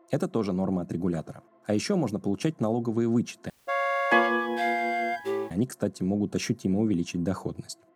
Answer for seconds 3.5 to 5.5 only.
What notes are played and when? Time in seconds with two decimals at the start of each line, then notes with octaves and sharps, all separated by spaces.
3.68 C#5 F5
4.11 A#3 F4 B4 G#5 B5 C#6 D6
4.57 F5 G6
5.25 A2 G4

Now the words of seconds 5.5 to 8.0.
Они, кстати, могут ощутимо увеличить доходность.